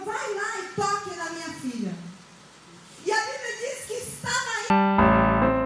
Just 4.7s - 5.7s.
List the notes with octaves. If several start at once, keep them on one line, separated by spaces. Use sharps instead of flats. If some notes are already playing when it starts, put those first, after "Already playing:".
Already playing: G3 A5
A1
C4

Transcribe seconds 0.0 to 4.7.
Vai lá e toque na minha filha. E a Bíblia diz que estava